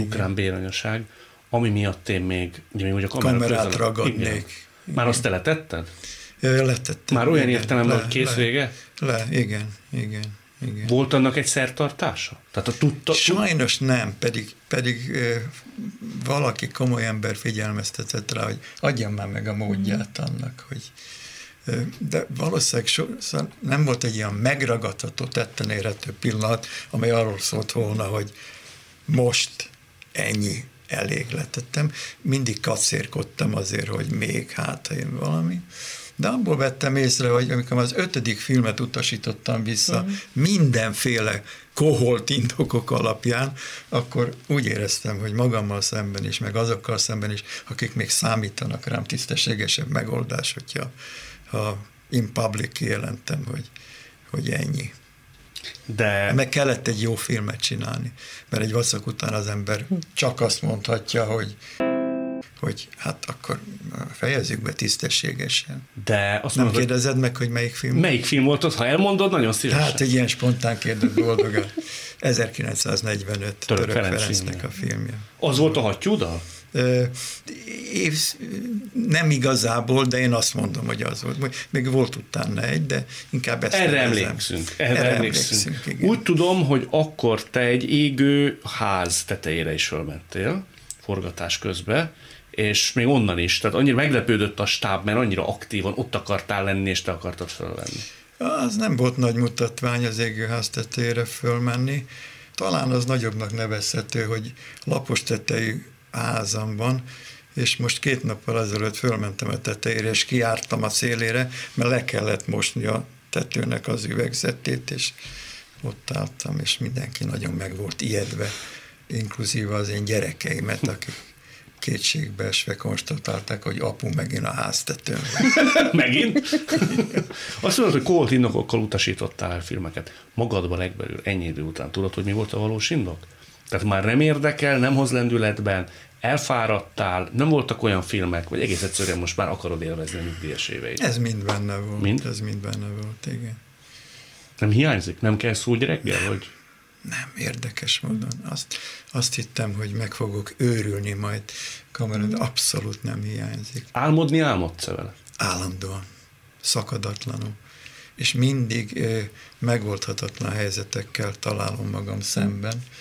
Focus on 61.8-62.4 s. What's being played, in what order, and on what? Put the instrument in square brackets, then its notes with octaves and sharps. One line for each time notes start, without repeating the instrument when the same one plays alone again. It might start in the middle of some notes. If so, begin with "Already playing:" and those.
Already playing: [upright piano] C3 F3 G#3 [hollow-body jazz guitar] C4 E4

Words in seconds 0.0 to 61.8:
ukrán béranyaság, ami miatt én még, ugye még a kamera kamerát közel, ragadnék. Igen. Már azt te letetted? Letettem. Már olyan értelemben, hogy kész le, vége? Le, igen, igen. Igen. Volt annak egy szertartása? Tehát a tudta, Sajnos nem, pedig, pedig valaki komoly ember figyelmeztetett rá, hogy adjam már meg a módját annak, hogy de valószínűleg so, szóval nem volt egy ilyen megragadható, tetten érhető pillanat, amely arról szólt volna, hogy most ennyi elég letettem. Mindig kacérkodtam azért, hogy még hát, én valami. De abból vettem észre, hogy amikor az ötödik filmet utasítottam vissza uh-huh. mindenféle koholt indokok alapján, akkor úgy éreztem, hogy magammal szemben is, meg azokkal szemben is, akik még számítanak rám tisztességesebb megoldás, hogyha ha in public kijelentem, hogy, hogy ennyi. De... Meg kellett egy jó filmet csinálni, mert egy vaszak után az ember csak azt mondhatja, hogy